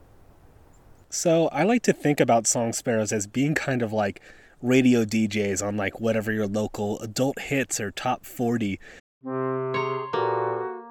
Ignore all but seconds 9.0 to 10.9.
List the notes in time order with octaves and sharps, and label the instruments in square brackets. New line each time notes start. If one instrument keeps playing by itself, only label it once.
[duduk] C3 [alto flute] C4
[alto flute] G#4 [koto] C#5 A#5 [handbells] C6
[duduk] A#2 [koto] A#3 [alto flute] F#4 [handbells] G4 A4 B4